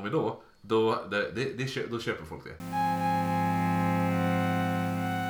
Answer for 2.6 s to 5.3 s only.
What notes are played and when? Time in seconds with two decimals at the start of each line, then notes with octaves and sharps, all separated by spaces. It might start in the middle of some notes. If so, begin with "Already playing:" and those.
Already playing: G#2 F3 C4
2.71 G#5
2.99 G#5
3.28 G#5
4.12 F#5
4.97 F#5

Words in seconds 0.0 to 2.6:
mig då då, det, det, det, då köper folk det.